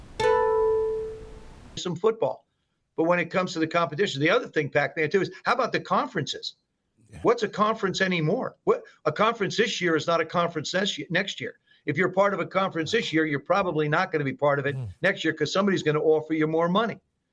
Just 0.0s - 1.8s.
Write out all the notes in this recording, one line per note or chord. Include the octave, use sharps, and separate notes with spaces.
A4 B4